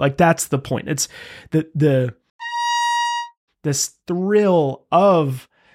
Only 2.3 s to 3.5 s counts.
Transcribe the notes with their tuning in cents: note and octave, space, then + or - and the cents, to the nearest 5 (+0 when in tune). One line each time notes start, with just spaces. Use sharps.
A#5 +35